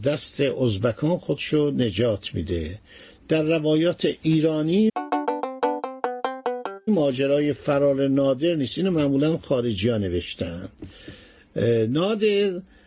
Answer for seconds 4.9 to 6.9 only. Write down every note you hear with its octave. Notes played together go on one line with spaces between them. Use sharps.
D4 F#4
D4 F#4
B3 D4
C4
B3 D4
C4
B3
C4
B3
G3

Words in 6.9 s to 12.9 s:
ماجرای فرار نادر نیست اینو معمولا خارجی ها نوشتن نادر